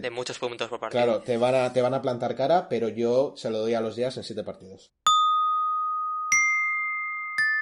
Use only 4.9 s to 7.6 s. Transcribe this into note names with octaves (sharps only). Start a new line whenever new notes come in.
D#6
C7
A6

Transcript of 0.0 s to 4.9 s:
De muchos puntos por partido. Claro, te van, a, te van a plantar cara, pero yo se lo doy a los días en siete partidos.